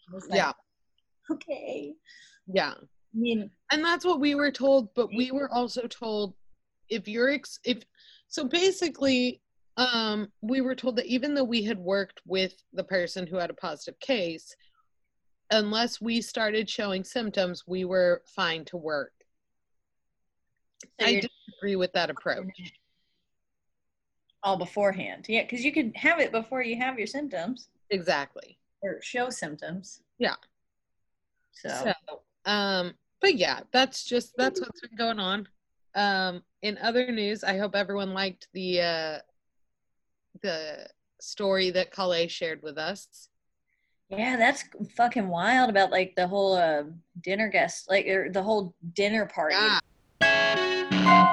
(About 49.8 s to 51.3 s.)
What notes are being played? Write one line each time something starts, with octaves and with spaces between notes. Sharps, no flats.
C#4 G#4 E5 G#6 E7
F#4
F#3 D4
F5 F#5 C6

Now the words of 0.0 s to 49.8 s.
Like, Yeah. Okay. Yeah. I mean, And that's what we were told, but we were also told if you're ex- if so basically um we were told that even though we had worked with the person who had a positive case unless we started showing symptoms we were fine to work. so I disagree with that approach. all beforehand. Yeah, because you could have it before you have your symptoms Exactly. or show symptoms. Yeah. So, So, um, but yeah, that's just that's what's been going on. Um, in other news, I hope everyone liked the uh, the story that Kale shared with us. Yeah, that's fucking wild about like the whole uh, dinner guest, like or the whole dinner party Yeah.